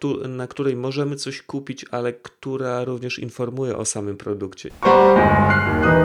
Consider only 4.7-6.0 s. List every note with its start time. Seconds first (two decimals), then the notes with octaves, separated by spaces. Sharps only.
4.83 G3 C5 F#5 A#5 C#6
5.16 G1 G#3
5.49 F6 F#6 C7
5.67 D#2
5.83 D#3 E3 D#4 D#6 F#6